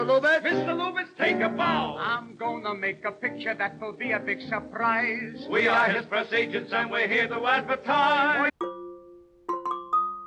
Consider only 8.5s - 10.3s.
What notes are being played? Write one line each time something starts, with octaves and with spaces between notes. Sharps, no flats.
F4 C5 D6
F4 C5 C6
C6
D6
D#6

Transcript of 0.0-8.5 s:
Lubitsch! Mr. Lubitsch, take a bow! I'm gonna make a picture that will be a big surprise. We are his press agents and we're here to advertise.